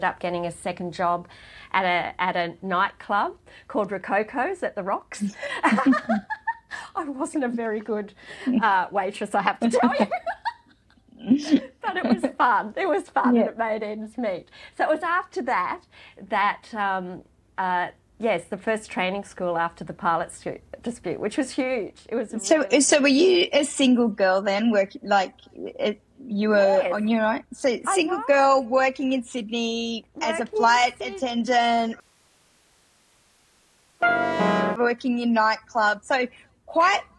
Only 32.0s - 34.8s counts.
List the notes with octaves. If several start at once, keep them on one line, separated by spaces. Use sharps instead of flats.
G1 A#3 E4 F5
F#3 G#3